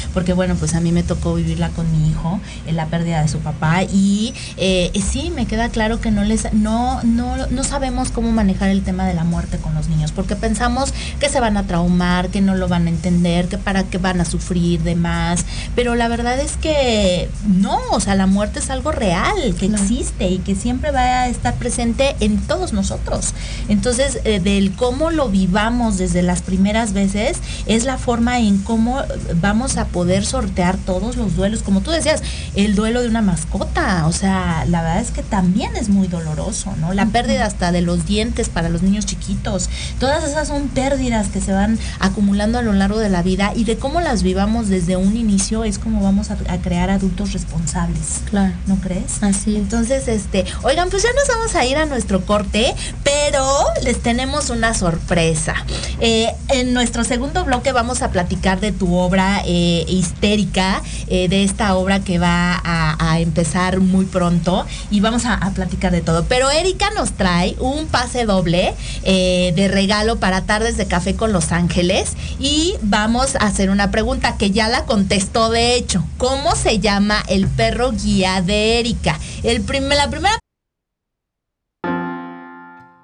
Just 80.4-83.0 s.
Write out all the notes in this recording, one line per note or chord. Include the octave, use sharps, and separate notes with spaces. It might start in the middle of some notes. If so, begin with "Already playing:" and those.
F3 C4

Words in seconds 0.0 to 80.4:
porque bueno, pues a mí me tocó vivirla con mi hijo, en la pérdida de su papá, y eh, sí, me queda claro que no les, no, no, no sabemos cómo manejar el tema de la muerte con los niños, porque pensamos que se van a traumar, que no lo van a entender, que para qué van a sufrir de más, pero la verdad es que no, o sea, la muerte es algo real, que existe y que siempre va a estar presente en todos nosotros. Entonces, eh, del cómo lo vivamos desde las primeras veces es la forma en cómo vamos a poder sortear todos los duelos. Como tú decías, el duelo de una mascota, o sea, la verdad es que también es muy doloroso, ¿no? La pérdida hasta de los dientes para los niños chiquitos. Todas esas son pérdidas que se van acumulando a lo largo de la vida y de cómo las vivamos desde un inicio es como vamos a, a crear adultos responsables. Claro. ¿No crees? Así. Entonces, entonces, este, oigan, pues ya nos vamos a ir a nuestro corte, pero les tenemos una sorpresa. Eh, en nuestro segundo bloque vamos a platicar de tu obra eh, histérica, eh, de esta obra que va a, empezar muy pronto y vamos a, platicar de todo. Pero Erika nos trae un pase doble de regalo para tardes de café con Los Ángeles y vamos a hacer una pregunta que ya la contestó de hecho. ¿Cómo se llama el perro guía de Erika? El la primera